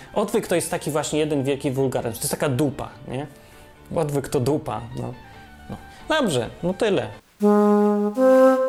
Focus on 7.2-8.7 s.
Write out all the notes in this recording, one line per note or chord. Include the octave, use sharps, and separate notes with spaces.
G#3
C4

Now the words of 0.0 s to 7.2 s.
Odwyk to jest taki właśnie jeden wielki wulgaryzm. To jest taka dupa, nie? Odwyk to dupa, no. Dobrze, no tyle.